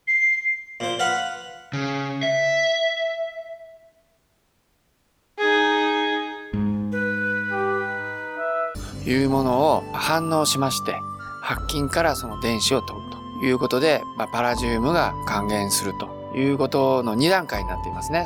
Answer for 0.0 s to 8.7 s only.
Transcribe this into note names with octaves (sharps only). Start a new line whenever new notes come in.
C7
A#2 C5
B4 F5 F#5
C#3
E5
D#4 G#4
G#2
B4
G4
D#4
E5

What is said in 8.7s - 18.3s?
いうものを反応しまして、白金からその電子を取る ということで、まあ、パラジウムが還元するということの2段階になっていますね。